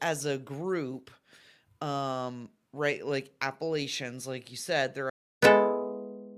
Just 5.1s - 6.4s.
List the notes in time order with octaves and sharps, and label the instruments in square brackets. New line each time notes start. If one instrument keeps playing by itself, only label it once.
[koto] G#3 B3 E4 A4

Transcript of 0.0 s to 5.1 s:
as a group um right like appalachians like you said they're